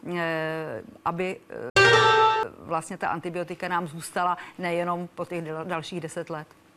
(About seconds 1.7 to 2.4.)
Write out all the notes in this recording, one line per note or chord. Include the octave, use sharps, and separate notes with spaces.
G4
A#4
A4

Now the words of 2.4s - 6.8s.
vlastně ta antibiotika nám zůstala nejenom po těch dalších deset let.